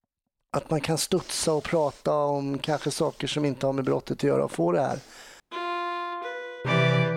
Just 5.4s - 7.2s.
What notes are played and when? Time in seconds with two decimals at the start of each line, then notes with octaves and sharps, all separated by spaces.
5.51 F4
6.23 B4
6.65 C3 E3 G4 B4 D5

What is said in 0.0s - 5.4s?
att man kan studsa och prata om kanske saker som inte har med brottet att göra och få det här.